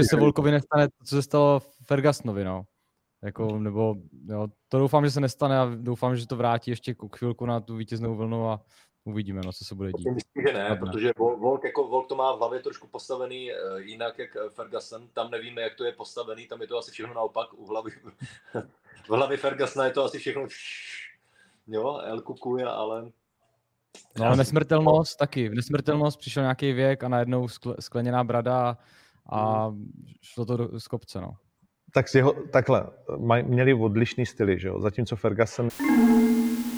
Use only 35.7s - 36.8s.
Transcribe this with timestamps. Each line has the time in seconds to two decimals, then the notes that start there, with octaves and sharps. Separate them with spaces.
35.80 C#4
35.84 D#4
35.89 B3
35.93 A#3
35.98 A4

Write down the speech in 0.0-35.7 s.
se Volkovi nestane to, co se stalo Fergusonovi, no. Jako, nebo, jo, to doufám, že se nestane a doufám, že to vrátí ještě chvilku na tu vítěznou vlnu a uvidíme, no, co se bude dít. Myslím, že ne, protože Volk, jako Volk to má v hlavě trošku postavený uh, jinak, jak Ferguson. Tam nevíme, jak to je postavený, tam je to asi všechno naopak. U hlavy, v hlavě Fergusona je to asi všechno jo, El kukuje, ale No ale nesmrtelnost taky. Nesmrtelnost přišel nějaký věk a najednou skleněná brada a hmm. šlo to do, z kopce, no tak si ho, takhle, maj, měli odlišný styly, že jo? zatímco Ferguson